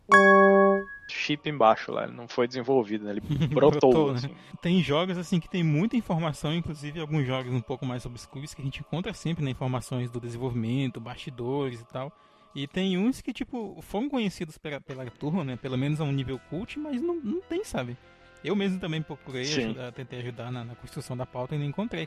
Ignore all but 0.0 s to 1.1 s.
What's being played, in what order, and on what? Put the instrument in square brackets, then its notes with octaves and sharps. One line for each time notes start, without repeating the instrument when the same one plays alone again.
[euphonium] G3 [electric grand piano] C#6 G#6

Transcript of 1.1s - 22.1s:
chip embaixo lá. Ele não foi desenvolvido, né? Ele brotou. Brotou, né? assim. Tem jogos assim que tem muita informação, inclusive alguns jogos um pouco mais obscuros que a gente encontra sempre né, informações do desenvolvimento, bastidores e tal. E tem uns que, tipo, foram conhecidos pela, pela turma, né? Pelo menos a um nível cult, mas não, não tem, sabe? Eu mesmo também procurei, ajudar, tentei ajudar na, na construção da pauta e não encontrei,